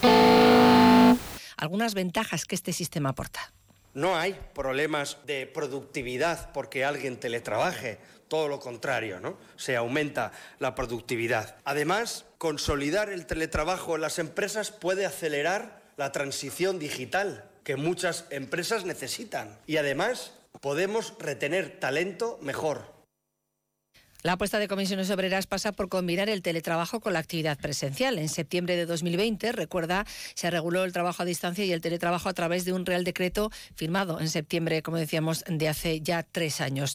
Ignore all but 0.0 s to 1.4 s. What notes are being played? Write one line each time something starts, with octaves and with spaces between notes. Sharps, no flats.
B3 A4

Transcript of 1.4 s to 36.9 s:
algunas ventajas que este sistema aporta. No hay problemas de productividad porque alguien teletrabaje, todo lo contrario, ¿no? Se aumenta la productividad. Además, consolidar el teletrabajo en las empresas puede acelerar la transición digital que muchas empresas necesitan. Y además, podemos retener talento mejor. La apuesta de comisiones obreras pasa por combinar el teletrabajo con la actividad presencial. En septiembre de 2020, recuerda, se reguló el trabajo a distancia y el teletrabajo a través de un Real Decreto firmado en septiembre, como decíamos, de hace ya tres años.